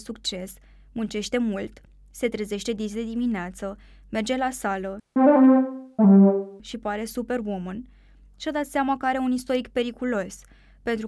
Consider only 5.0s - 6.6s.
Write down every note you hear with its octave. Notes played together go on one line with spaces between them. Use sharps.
C4
D4
C4
A3
G3